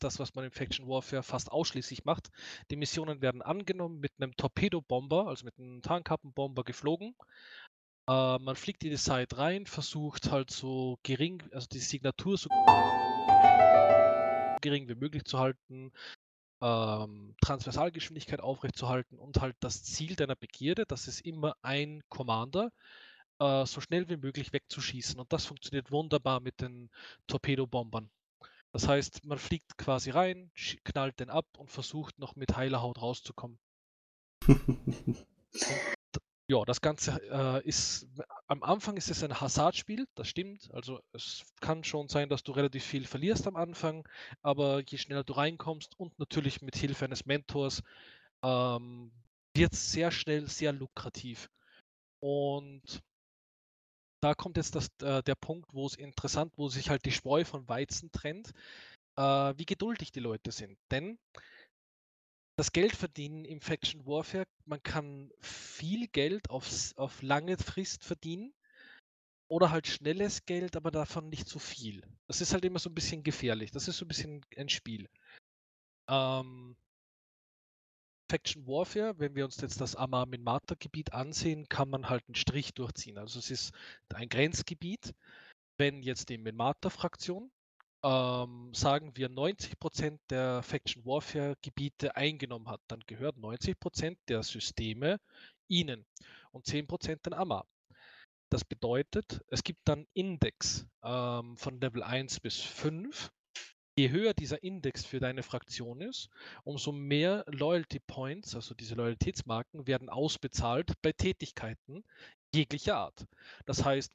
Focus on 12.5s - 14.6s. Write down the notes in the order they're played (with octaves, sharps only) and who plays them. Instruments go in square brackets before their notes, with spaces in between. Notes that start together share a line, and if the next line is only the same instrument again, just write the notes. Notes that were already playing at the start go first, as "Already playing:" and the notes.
Already playing: [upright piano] G5
A5
G5
F#5
E5
D5
E5